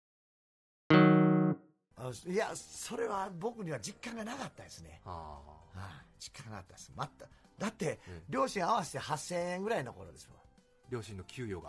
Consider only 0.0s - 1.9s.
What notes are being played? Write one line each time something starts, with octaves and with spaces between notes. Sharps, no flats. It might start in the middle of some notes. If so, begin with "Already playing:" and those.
D#3 F#3